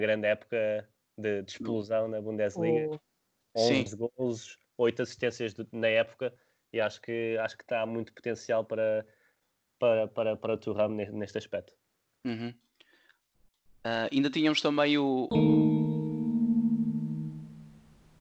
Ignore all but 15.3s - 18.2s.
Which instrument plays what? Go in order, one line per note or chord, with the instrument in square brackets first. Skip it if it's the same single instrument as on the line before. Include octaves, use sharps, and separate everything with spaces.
[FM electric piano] D#3 A3 A#3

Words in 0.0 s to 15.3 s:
grande época de, de explosão na Bundesliga. Oh. 11 Sim. gols, 8 assistências de, na época e acho que, acho que está muito potencial para, para, para, para o Thuram neste aspecto. Uhum. Uh, ainda tínhamos também o,